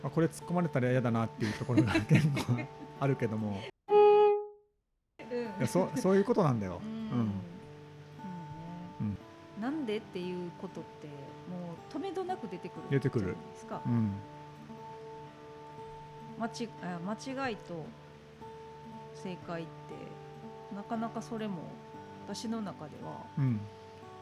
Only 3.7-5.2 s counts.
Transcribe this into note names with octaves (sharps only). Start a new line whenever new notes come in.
G#4